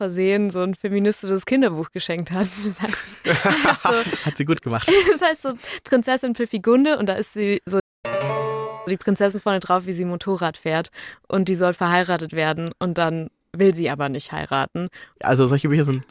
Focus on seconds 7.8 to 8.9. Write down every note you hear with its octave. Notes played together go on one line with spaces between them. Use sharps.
A#2
G3
C#3
A3